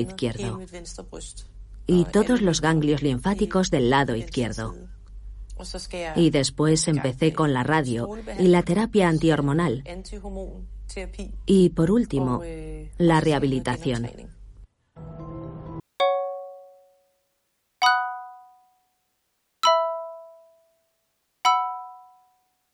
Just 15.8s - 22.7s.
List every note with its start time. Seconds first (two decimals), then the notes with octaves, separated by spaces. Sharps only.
16.00 C#5 F#5 C#6
17.82 F#5 B5 D#6 F#6
19.63 E5 B5 E6
21.45 F#5 B5 E6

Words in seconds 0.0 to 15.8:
izquierdo. Y todos los ganglios linfáticos del lado izquierdo. Y después empecé con la radio y la terapia antihormonal. Y por último, la rehabilitación.